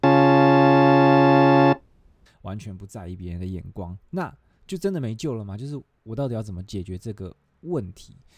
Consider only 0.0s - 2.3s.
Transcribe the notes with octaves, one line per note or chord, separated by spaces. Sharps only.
C#3 C#4 F4 A5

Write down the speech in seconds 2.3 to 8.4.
完全不在意别人的眼光，那就真的没救了吗。就是我到底要怎么解决这个问题？